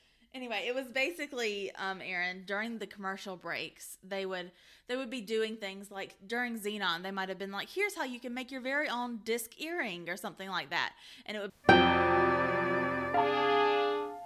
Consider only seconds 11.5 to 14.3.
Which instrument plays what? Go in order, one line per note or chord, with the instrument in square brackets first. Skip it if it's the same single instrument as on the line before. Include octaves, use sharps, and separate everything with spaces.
[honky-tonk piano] F2 F#3 [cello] C3 D5 [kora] G5
[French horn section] D4 G#4 [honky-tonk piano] F5 A5